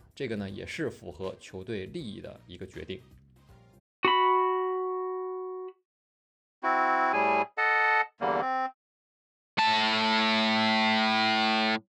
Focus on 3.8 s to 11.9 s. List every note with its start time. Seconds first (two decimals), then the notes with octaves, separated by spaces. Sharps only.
4.05 F#4 B5
6.63 C4 E4 F#4
7.13 A2 G3 G#4 G#5
7.58 A4 D#5 F#5 A5
8.21 E2 D3 G3 A#3
8.41 C4
9.58 A2 A5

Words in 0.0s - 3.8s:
这个呢也是符合球队利益的一个决定。